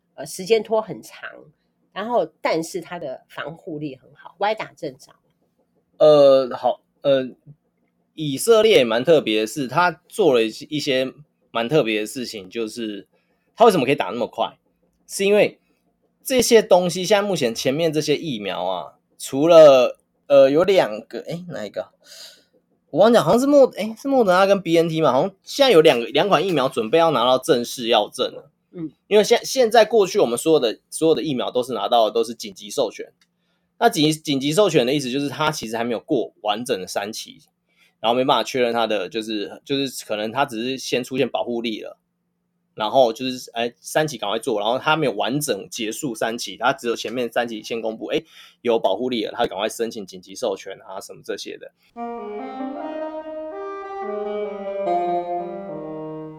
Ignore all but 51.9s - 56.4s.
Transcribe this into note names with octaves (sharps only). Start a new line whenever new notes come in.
A#3
G#3
C4
D4
F4
D#4
D#4
D#4
G4
G4
G#3
G#3
G3
G3
F3
F3
G3
D#3